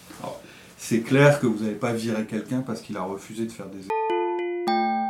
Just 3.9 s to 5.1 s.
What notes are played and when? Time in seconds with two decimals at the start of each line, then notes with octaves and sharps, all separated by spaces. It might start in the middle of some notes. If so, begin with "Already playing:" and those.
Already playing: A4 A5
4.10 F4
4.39 F4
4.67 A3 G5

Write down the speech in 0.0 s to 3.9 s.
Alors, c'est clair que vous n'allez pas virer quelqu'un parce qu'il a refusé de faire des